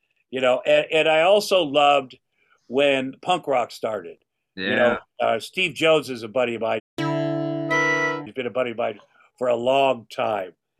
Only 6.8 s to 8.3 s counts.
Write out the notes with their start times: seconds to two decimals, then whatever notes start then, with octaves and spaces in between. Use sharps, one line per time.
6.98 D3 E4
7.71 A#4 B4 E5 G5 B6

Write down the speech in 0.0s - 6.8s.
you know and, and i also loved when punk rock started. Yeah. You know, uh, Steve Jones is a buddy of mine.